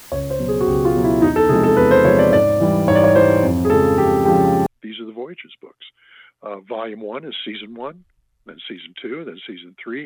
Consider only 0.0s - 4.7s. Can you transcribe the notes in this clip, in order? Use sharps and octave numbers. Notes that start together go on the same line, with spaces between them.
C#2 C#5
C5
B2 F#3
G#4
F#4
C#2 G4
F4
B2 F#3
E4
E2 D#4
A4
C3 F3 G#3 G#4
A4
E2 B4
C5
C3 F3 G#3 C#5
D5
G#2 D5
E3 G3
G#2 C#5
D5
C#5
E3 G3 C5
F2
G#4
C#3 F3 G#3 A4
F2 G4
C#3 F3 G#3 G4